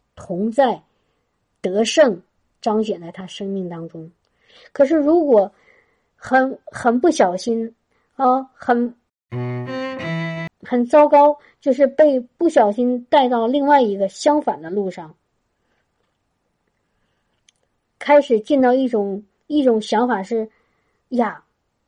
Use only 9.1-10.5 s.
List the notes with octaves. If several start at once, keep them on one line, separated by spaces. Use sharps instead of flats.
B2
C4
E3 E4